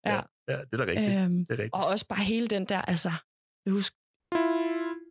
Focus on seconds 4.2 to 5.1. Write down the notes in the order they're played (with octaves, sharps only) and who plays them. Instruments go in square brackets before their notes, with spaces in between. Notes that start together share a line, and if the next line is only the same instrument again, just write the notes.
[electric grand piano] E4 F4